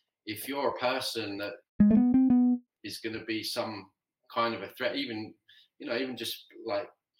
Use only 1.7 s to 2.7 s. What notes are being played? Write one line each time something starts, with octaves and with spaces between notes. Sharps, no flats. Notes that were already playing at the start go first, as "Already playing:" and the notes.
G#3
A3
B3
C4
B3